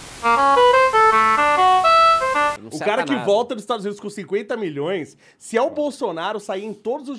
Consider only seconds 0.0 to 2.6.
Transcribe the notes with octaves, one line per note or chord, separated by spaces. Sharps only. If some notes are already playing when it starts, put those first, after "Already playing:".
A#3
C#4
B4
C5
A4
A3
D4
F#4
E5
C5
D4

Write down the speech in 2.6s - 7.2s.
O cara que nada. volta dos Estados Unidos com 50 milhões, se é o Bolsonaro sair em todos os